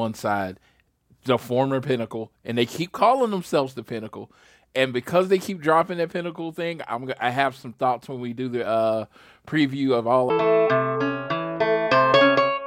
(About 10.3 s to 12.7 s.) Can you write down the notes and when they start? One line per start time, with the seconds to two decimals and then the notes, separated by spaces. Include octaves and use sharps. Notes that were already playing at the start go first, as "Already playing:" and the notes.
Already playing: E3 A4
10.39 A3
10.70 C3
11.00 C#4
11.30 E3
11.60 A3
11.91 C3 C5
12.14 C#5
12.21 C#4
12.37 C#5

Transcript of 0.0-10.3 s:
one side the former Pinnacle, and they keep calling themselves the Pinnacle. And because they keep dropping that Pinnacle thing, I'm I have some thoughts when we do the uh, preview of All